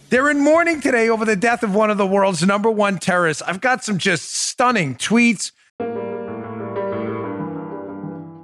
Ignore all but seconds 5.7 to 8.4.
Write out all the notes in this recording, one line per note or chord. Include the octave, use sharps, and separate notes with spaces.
A2 A#3
G3
G3
A2
A2
G3
G3
A2
G3
G2
E3
G2
G3
G2
E3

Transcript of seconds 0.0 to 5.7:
They're in mourning today over the death of one of the world's number one terrorists. I've got some just stunning tweets,